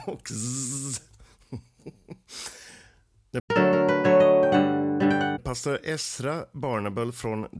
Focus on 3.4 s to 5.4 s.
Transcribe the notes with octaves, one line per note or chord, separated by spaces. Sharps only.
A#4
D3 F#3 A3 A4
A#4
B4
D3 F#3 A3 C#5
D#5
G5
G2 D3 G3 F#5
G2 D3 G3
G5
F#5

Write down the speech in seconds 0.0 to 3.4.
och zzz. När